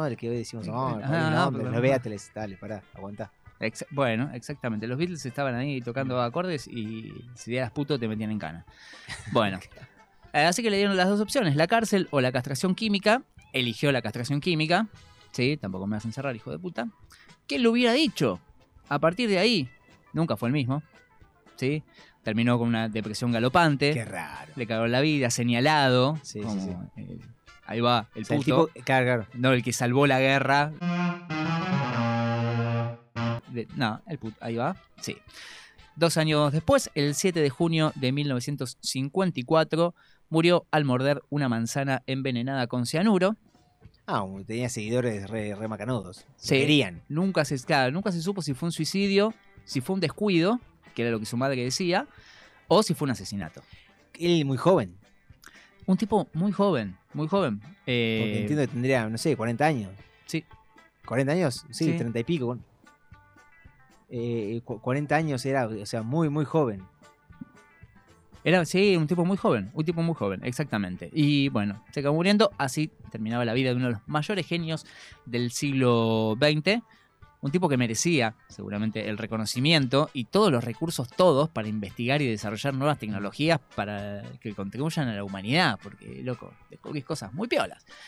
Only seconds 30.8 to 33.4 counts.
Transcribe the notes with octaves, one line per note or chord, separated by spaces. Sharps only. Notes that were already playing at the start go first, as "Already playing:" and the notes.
Already playing: F3
D#3
E3
F#3
C#3
B2
A#2
A#2